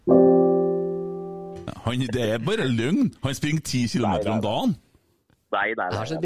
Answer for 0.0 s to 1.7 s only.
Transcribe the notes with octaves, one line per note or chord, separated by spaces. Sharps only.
F3 C4 G4 D5